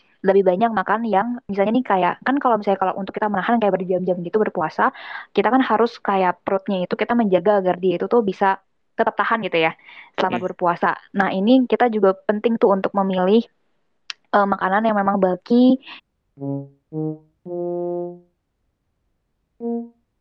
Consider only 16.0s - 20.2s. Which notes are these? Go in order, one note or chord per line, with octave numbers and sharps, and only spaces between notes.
C#3
D#3
F3
A#3